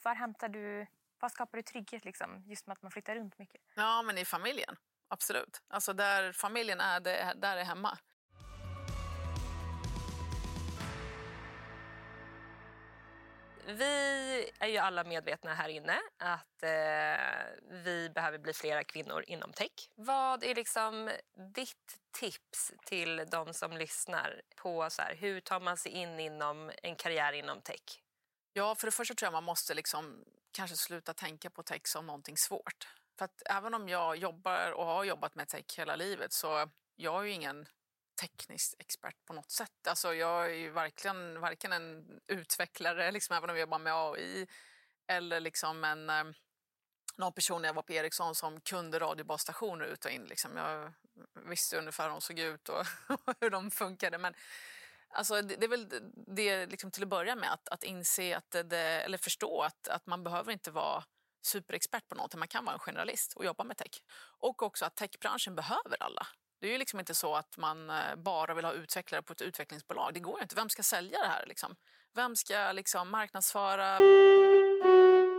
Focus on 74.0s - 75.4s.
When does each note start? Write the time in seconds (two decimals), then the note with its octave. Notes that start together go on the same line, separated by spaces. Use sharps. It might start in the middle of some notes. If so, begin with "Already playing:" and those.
Already playing: G4
74.82 F#4